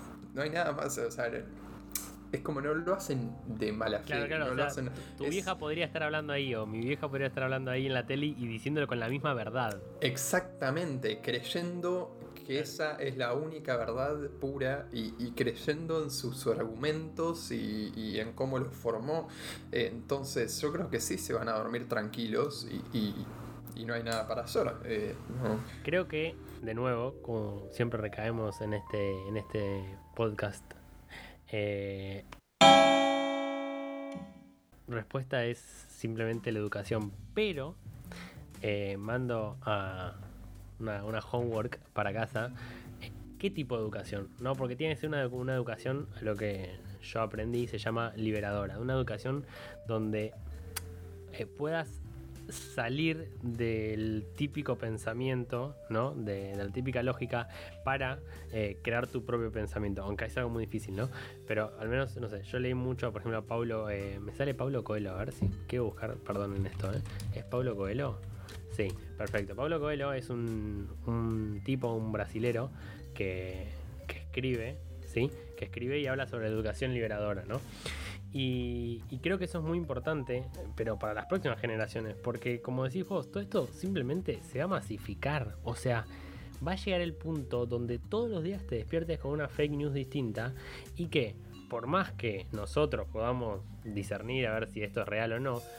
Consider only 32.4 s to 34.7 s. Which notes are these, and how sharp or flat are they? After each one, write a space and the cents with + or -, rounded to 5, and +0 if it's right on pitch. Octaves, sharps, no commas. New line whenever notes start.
C#4 +0 E4 +0 G5 +40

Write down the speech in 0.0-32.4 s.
no hay nada más, o sea, es como no lo hacen de mala fe. Claro, claro, tu vieja podría estar hablando ahí o mi vieja podría estar hablando ahí en la tele y diciéndolo con la misma verdad. Exactamente, creyendo que esa es la única verdad pura y, creyendo en sus argumentos y, en cómo los formó. entonces yo creo que sí se van a dormir tranquilos y, y no hay nada para hacer. Eh, Creo que, de nuevo, como siempre recaemos en este, en este podcast, eh,